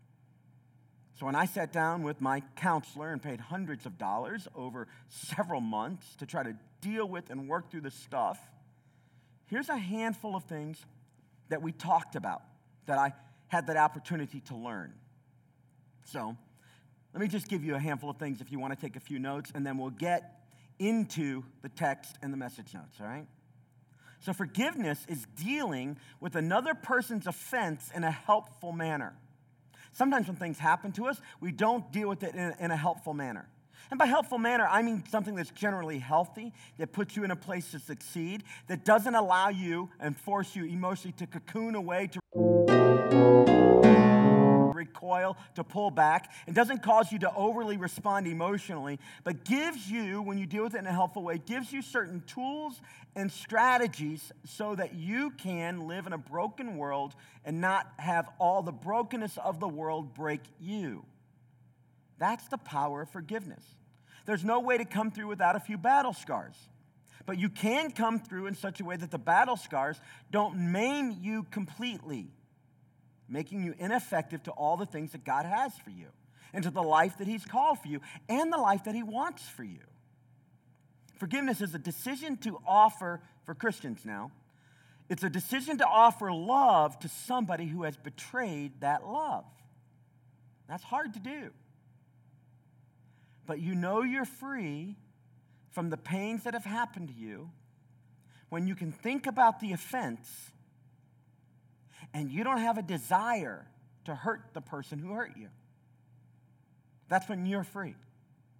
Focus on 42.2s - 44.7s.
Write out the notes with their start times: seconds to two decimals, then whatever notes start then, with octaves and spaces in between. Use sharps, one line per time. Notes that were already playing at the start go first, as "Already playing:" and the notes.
42.35 A2 F3 C5
42.68 B2 A3 G4 C5 D#5
43.11 B2 C#4
43.46 B1 F4 G#4 F5
43.83 B2 G#3 A3
44.20 C#3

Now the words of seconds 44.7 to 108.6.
recoil, to pull back. It doesn't cause you to overly respond emotionally, but gives you, when you deal with it in a helpful way, gives you certain tools and strategies so that you can live in a broken world and not have all the brokenness of the world break you. That's the power of forgiveness. There's no way to come through without a few battle scars. But you can come through in such a way that the battle scars don't maim you completely, making you ineffective to all the things that God has for you. into the life that He's called for you and the life that He wants for you. Forgiveness is a decision to offer, for Christians now, it's a decision to offer love to somebody who has betrayed that love. That's hard to do. But you know you're free from the pains that have happened to you when you can think about the offense and you don't have a desire to hurt the person who hurt you. That's when you're free.